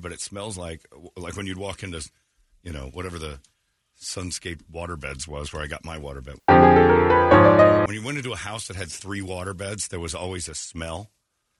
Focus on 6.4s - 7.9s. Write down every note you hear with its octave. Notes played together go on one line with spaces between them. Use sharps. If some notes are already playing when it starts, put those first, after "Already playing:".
F2 D3 F3 G4
G#4
A4
A#4
B4
G#2 F3 C#5
D5
D#5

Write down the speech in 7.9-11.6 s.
When you went into a house that had three waterbeds, there was always a smell,